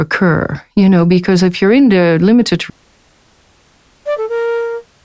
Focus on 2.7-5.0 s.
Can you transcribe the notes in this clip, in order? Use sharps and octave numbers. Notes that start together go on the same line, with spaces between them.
D5
A4
A#4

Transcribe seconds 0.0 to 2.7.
occur, you know, because if you're in the limited